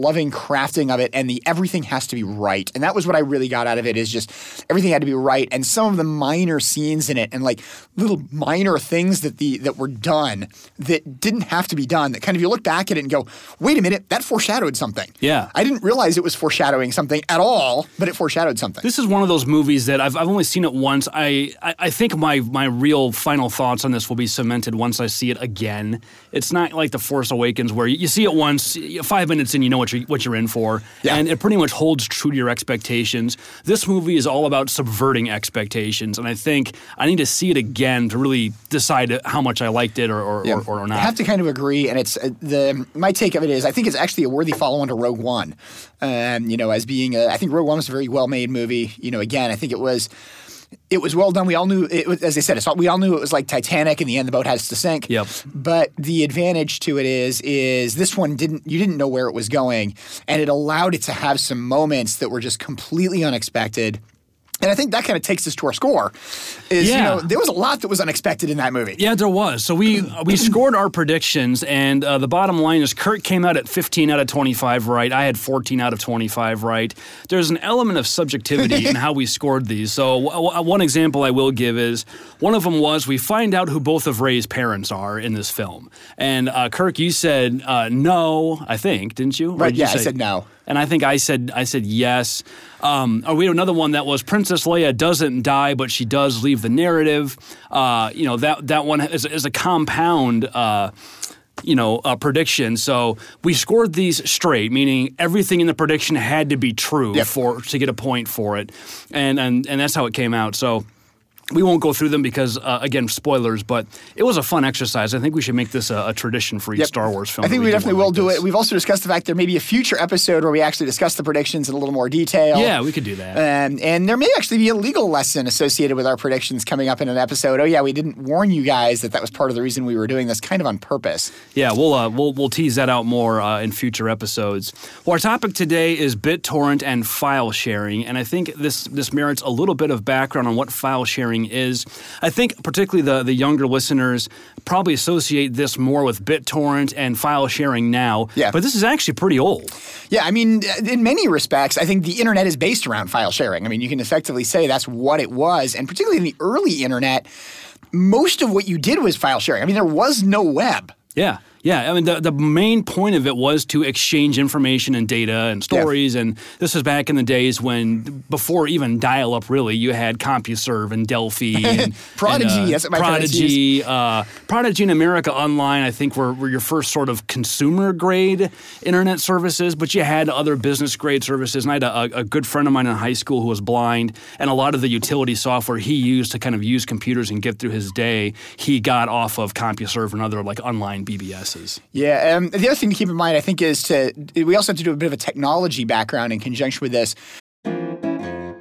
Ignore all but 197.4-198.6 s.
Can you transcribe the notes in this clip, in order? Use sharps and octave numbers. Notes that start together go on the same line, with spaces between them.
E3 F3 A#3 C4 D4 F4
E3 C#4 E4
F2 G#2 F4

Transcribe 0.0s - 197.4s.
loving crafting of it, and the everything has to be right, and that was what I really got out of it. Is just everything had to be right, and some of the minor scenes in it, and like little minor things that the that were done that didn't have to be done. That kind of you look back at it and go, wait a minute, that foreshadowed something. Yeah. I didn't realize it was foreshadowing something at all, but it foreshadowed something. This is one of those movies that I've, I've only seen it once. I, I, I think my, my real final thoughts on this will be cemented once I see it again. It's not like The Force Awakens where you, you see it once, five minutes in, you know what you're, what you're in for. Yeah. And it pretty much holds true to your expectations. This movie is all about subverting expectations. And I think I need to see it again to really decide how much I liked it or, or, or, or not. I have to kind of agree, and it's uh, the my take of it is I think it's actually a worthy follow-on to Rogue One. Um, you know, as being a, I think Rogue One was a very well-made movie. You know, again, I think it was. It was well done. We all knew, it was, as I said, it's all, we all knew it was like Titanic. In the end, the boat has to sink. Yep. But the advantage to it is, is this one didn't. You didn't know where it was going, and it allowed it to have some moments that were just completely unexpected. And I think that kind of takes us to our score. Is you know there was a lot that was unexpected in that movie. Yeah, there was. So we we scored our predictions, and uh, the bottom line is Kirk came out at 15 out of 25 right. I had 14 out of 25 right. There's an element of subjectivity in how we scored these. So w- w- one example I will give is one of them was we find out who both of Rey's parents are in this film, and uh, Kirk, you said uh, no, I think, didn't you? Right, did you yeah, I said no. And I think I said I said yes. Um, or we had another one that was Princess Leia doesn't die, but she does leave the narrative. Uh, you know that that one is, is a compound. Uh, you know, uh, prediction. So we scored these straight, meaning everything in the prediction had to be true Yep. for to get a point for it, and and and that's how it came out. So. We won't go through them because, uh, again, spoilers. But it was a fun exercise. I think we should make this a, a tradition for each Yep. Star Wars film. I think we definitely will like do this. it. We've also discussed the fact there may be a future episode where we actually discuss the predictions in a little more detail. Yeah, we could do that. Um, and there may actually be a legal lesson associated with our predictions coming up in an episode. Oh yeah, we didn't warn you guys that that was part of the reason we were doing this, kind of on purpose. Yeah, we'll uh, we'll we'll tease that out more uh, in future episodes. Well, our topic today is BitTorrent and file sharing, and I think this this merits a little bit of background on what file sharing is. I think particularly the the younger listeners probably associate this more with BitTorrent and file sharing now. Yeah. but this is actually pretty old. Yeah, I mean, in many respects, I think the internet is based around file sharing. I mean, you can effectively say that's what it was, and particularly in the early internet, most of what you did was file sharing. I mean, there was no web. Yeah. Yeah, I mean the, the main point of it was to exchange information and data and stories, and this was back in the days when before even dial-up, really, you had CompuServe and Delphi and Prodigy, and, uh, what Prodigy, uh, Prodigy and America Online. I think were, were your first sort of consumer grade internet services, but you had other business grade services. And I had a, a good friend of mine in high school who was blind, and a lot of the utility software he used to kind of use computers and get through his day, he got off of CompuServe and other like online Yeah. Um, the other thing to keep in mind, I think, is to we also have to do a bit of a technology background in conjunction with this.